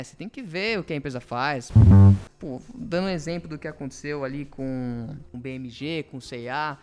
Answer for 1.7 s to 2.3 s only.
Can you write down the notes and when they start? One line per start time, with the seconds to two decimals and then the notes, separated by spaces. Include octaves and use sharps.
1.76 A2
1.81 E2
1.86 F#2
1.91 G2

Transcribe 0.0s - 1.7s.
Você tem que ver o que a empresa faz.